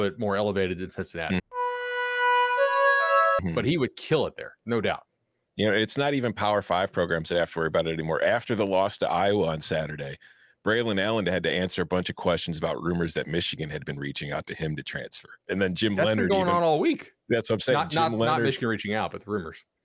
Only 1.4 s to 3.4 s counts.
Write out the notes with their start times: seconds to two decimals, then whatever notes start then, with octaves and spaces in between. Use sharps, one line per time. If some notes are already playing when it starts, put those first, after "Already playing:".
1.54 B4
2.56 C#5
3.01 E5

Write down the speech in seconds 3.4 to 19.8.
Mhm. But he would kill it there, no doubt. You know, it's not even Power Five programs that have to worry about it anymore. After the loss to Iowa on Saturday, Braylon Allen had to answer a bunch of questions about rumors that Michigan had been reaching out to him to transfer. And then Jim That's Leonhard been going even, on all week. that's what I'm saying. Not, Jim not, not Michigan reaching out, but the rumors.